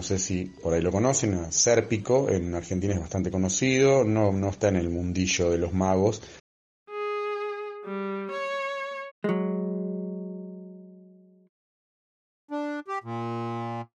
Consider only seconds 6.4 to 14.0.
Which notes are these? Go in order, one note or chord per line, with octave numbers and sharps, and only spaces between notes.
G#4
G3
C#5
F#3 G#3
D4
G4
A#2